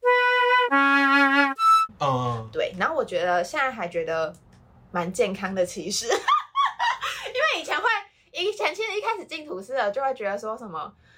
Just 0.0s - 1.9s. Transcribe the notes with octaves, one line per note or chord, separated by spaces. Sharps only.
B4
C#4
E6